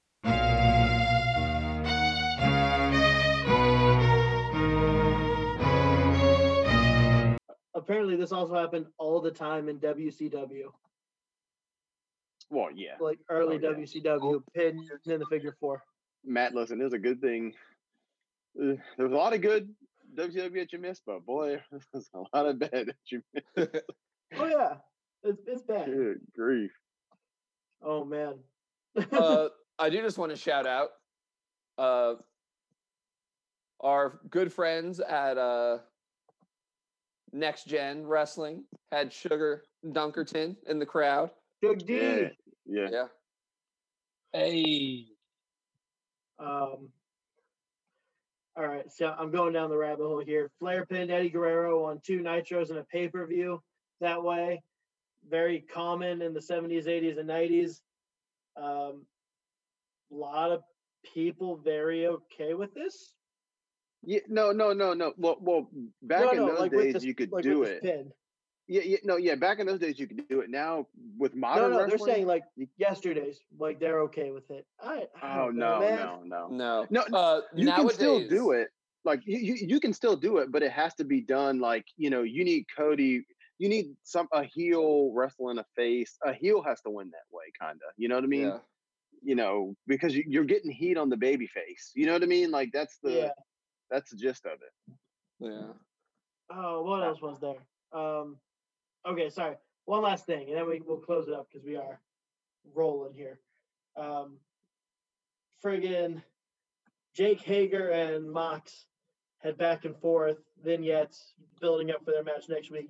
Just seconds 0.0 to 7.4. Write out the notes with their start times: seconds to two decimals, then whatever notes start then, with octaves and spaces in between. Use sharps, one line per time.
0.26 B1 A#2 F5
1.32 D#2 D#3
1.86 F#5
2.39 C#2 C#3 F5
2.92 D#5
3.45 B1 B2 B4
3.99 A#4
4.52 A#1 G#2 D#3 A#4
5.59 F2 C#3 B4
6.12 C#5
6.66 B1 A#2 D#5